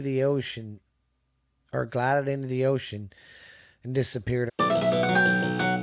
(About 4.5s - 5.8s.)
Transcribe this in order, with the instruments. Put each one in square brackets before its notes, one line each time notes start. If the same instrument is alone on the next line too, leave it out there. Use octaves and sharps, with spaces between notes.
[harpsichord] B1 [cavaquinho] D5
[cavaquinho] E5
[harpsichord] B1
[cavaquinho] E5
[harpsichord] B2 [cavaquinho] E5
[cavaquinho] F#5
[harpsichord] F#3
[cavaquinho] G5
[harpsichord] B1
B1
[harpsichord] F#3 [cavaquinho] F#5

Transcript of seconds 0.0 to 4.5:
the ocean or glided into the ocean and disappeared